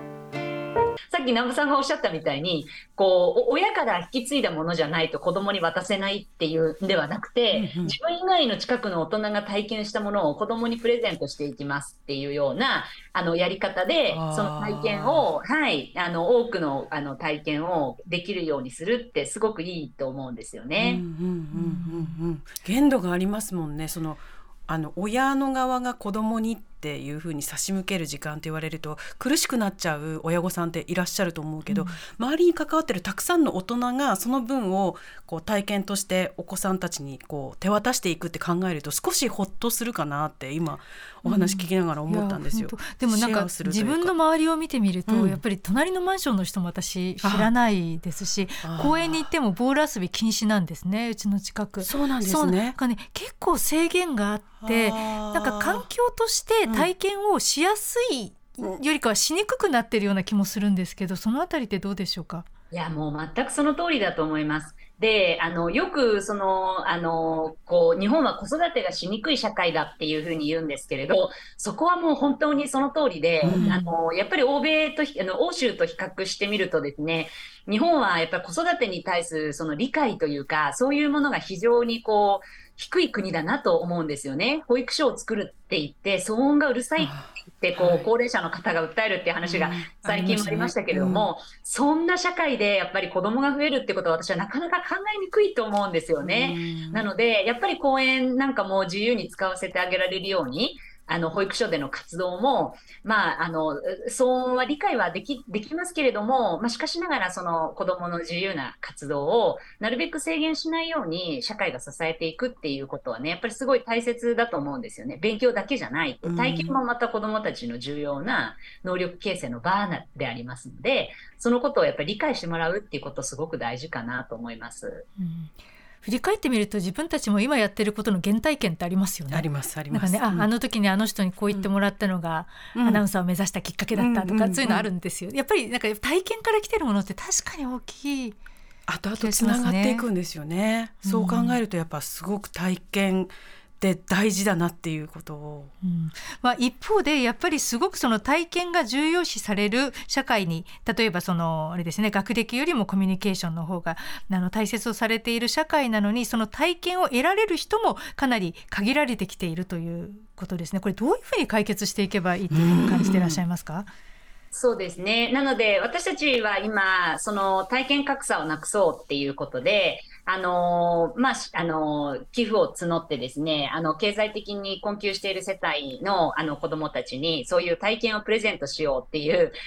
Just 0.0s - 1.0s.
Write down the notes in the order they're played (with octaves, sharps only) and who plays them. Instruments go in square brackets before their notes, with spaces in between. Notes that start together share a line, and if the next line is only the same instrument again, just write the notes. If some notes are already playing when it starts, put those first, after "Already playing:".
Already playing: [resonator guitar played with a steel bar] D3 A3 D4 G4
D3 A3 D4 F4
[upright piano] A#4